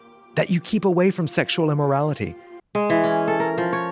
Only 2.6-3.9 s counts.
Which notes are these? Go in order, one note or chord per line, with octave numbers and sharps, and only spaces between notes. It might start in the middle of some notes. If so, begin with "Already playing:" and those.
G#3
E3
C#4
A4
A#4
F3
C#5